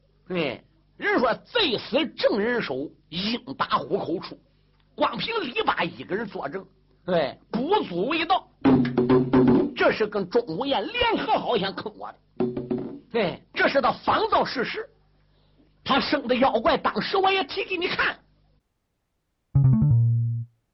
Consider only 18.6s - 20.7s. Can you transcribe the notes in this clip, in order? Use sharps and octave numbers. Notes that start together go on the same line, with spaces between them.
C#3
C3
A3
D3
A#2